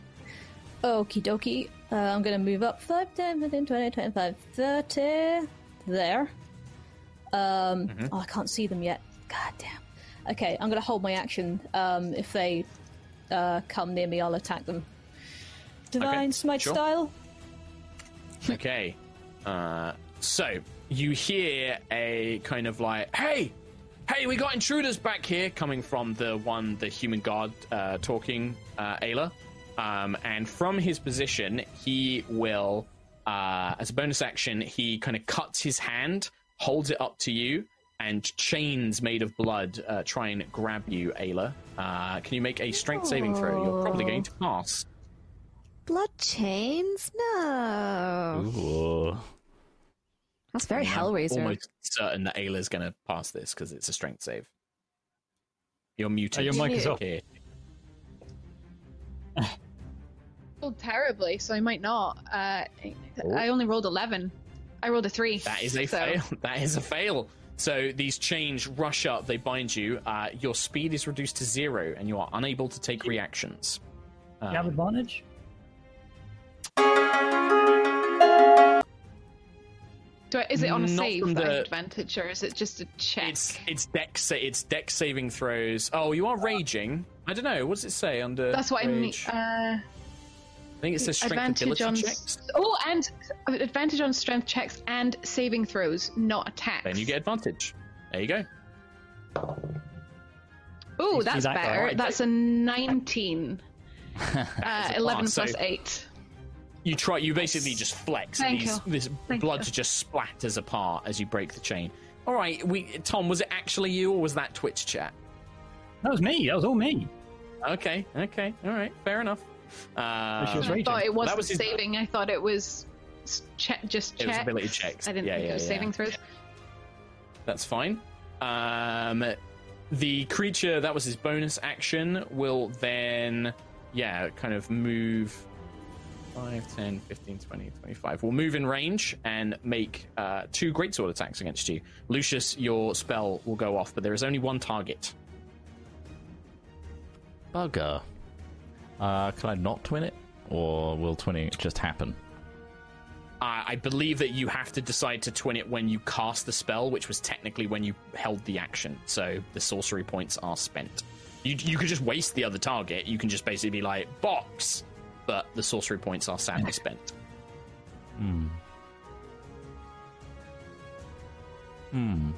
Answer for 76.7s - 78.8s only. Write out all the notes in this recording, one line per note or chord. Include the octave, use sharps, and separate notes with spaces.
C#4 G#4 C#5
C#4
C#4
F4
G#4
C#4
C#4
F4
F4 G#4 F5
C#4
C#4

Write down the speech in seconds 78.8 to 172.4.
Do I, is it on a Not save from that the- advantage, or is it just a check? It's it's deck it's deck saving throws. Oh, you are raging. I don't know. What does it say under? That's what I mean. Uh, I think it says strength advantage ability on checks. oh, and advantage on strength checks and saving throws, not attacks. Then you get advantage. There you go. Oh, that's that better. Alright, that's a nineteen. uh, a Eleven pass, so- plus eight. You try. You basically just flex, and these, you. this Thank blood you. just splatters apart as you break the chain. All right, we Tom, was it actually you or was that Twitch chat? That was me. That was all me. Okay, okay, all right, fair enough. Uh, She was I raging. thought it wasn't was his- saving. I thought it was che- just It was ability checks. I didn't Yeah, think yeah, it was yeah. saving throws. That's fine. Um, the creature that was his bonus action will then, yeah, kind of move 5, 10, 15, 20, 25. Will move in range and make uh, two greatsword attacks against you. Lucius, your spell will go off, but there is only one target. Bugger. Uh, can I not twin it? Or will twinning just happen? Uh, I believe that you have to decide to twin it when you cast the spell, which was technically when you held the action. So the sorcery points are spent. You, you could just waste the other target. You can just basically be like, box! But the sorcery points are sadly spent. Hmm. Hmm.